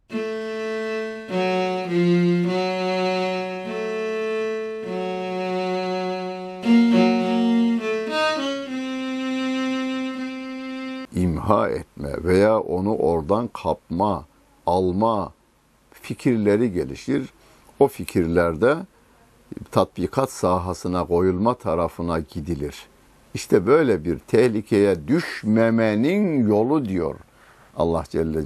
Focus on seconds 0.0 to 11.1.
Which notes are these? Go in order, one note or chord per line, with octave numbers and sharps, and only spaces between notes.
A3
F#3
F3
F#3
A3
F#3
A#3
F#3
A#3
A3
D#4
C#4
C4
C4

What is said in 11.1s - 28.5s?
imha etme veya onu oradan kapma, alma fikirleri gelişir. O fikirlerde tatbikat sahasına koyulma tarafına gidilir. İşte böyle bir tehlikeye düşmemenin yolu diyor Allah Celle